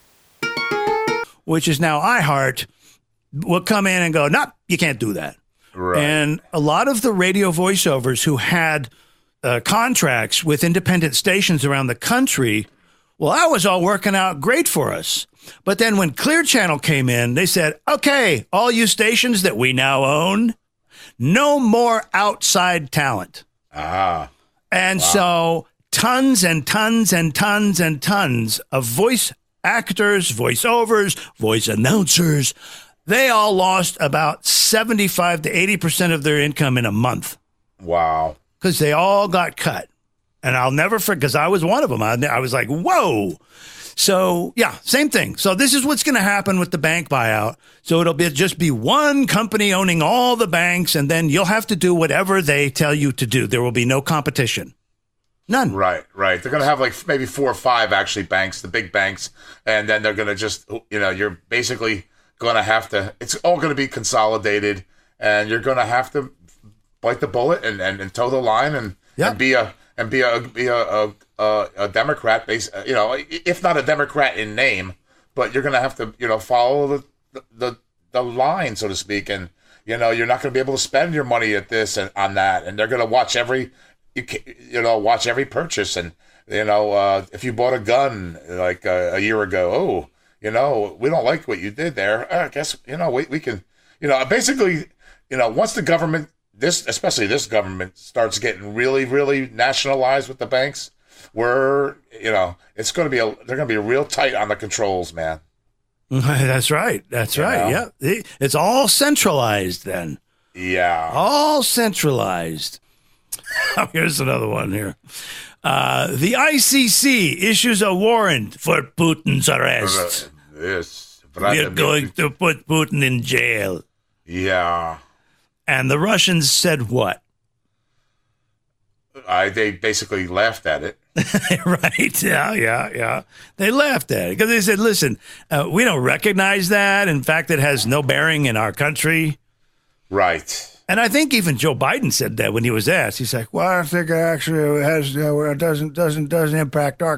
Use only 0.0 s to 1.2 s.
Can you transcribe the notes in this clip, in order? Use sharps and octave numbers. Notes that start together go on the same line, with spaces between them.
A#4
C#6
G#4
A4
A#4